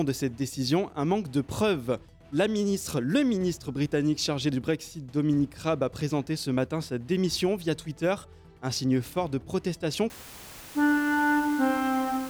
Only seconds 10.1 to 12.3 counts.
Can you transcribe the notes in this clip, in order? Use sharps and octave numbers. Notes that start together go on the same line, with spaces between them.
D4
C4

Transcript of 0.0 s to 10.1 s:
de cette décision, un manque de preuves. La ministre, le ministre britannique chargé du Brexit, Dominic Raab, a présenté ce matin sa démission via Twitter, un signe fort de protestation